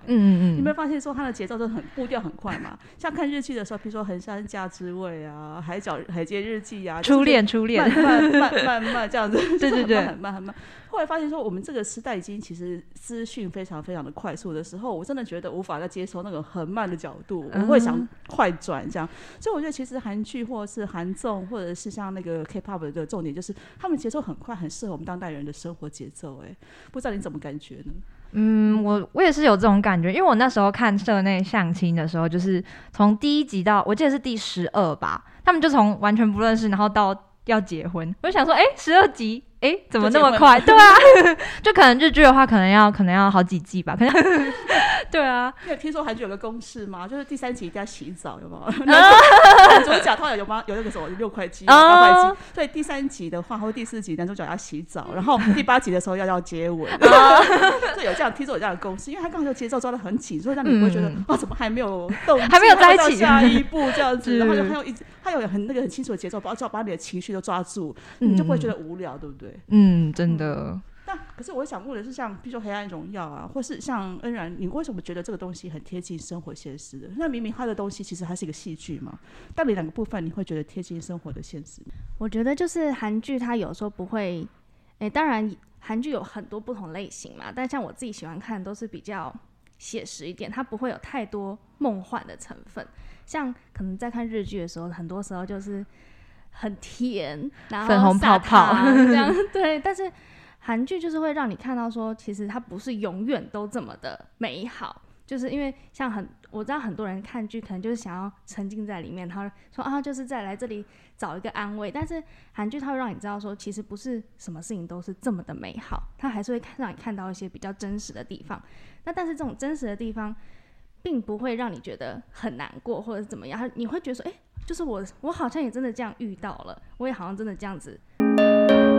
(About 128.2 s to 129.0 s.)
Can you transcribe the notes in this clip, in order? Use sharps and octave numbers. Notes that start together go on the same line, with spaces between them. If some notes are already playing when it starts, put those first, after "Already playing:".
Already playing: A3 C#4 G#4
D#5
A3 C#4 G#4 C#5